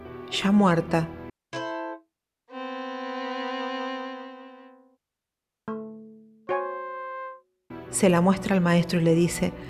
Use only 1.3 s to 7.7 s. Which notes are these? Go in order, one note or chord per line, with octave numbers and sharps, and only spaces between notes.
E4 A4 C5
B3 C4
A3
F#4 C5 C#5 G#5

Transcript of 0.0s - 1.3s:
ya muerta,